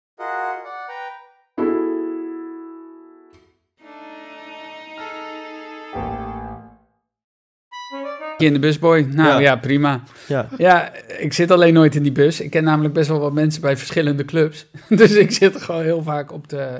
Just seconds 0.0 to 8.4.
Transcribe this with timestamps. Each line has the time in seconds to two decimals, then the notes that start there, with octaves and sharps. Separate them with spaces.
0.19 F4 F#4 G#4 A#4 D#5 F#5
0.64 D5 F#5
0.89 B4 G5 A#5
1.57 B3 E4 F#4 G#4 A4
3.82 A3 D4 D#4
4.98 G#4 A4 F6
5.93 A1 A#3 G4
7.72 B5
7.92 C#4
8.04 D5
8.20 D#4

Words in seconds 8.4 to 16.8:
in de busboy. Nou Ja. ja. prima. Ja. Ja, ik zit alleen nooit in die bus. Ik ken namelijk best wel wat mensen bij verschillende clubs. Dus ik zit gewoon heel vaak op de...